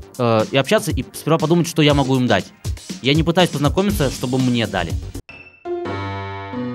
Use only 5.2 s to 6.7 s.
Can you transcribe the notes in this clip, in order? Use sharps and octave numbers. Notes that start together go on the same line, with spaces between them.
E7
F4
G2
B2